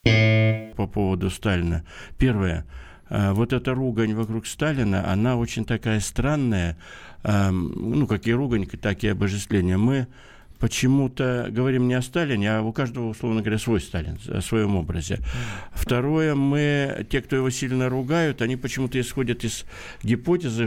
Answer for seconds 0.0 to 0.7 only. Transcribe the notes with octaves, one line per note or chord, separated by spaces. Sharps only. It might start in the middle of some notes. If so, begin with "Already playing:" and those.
A2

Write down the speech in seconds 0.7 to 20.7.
по поводу Сталина. Первое– вот эта ругань вокруг Сталина, она очень такая странная, ам, ну, как и ругань, так и обожествление. Мы почему-то говорим не о Сталине, а у каждого, условно говоря, свой Сталин, о своем образе. Второе, мы, те, кто его сильно ругают, они почему-то исходят из гипотезы,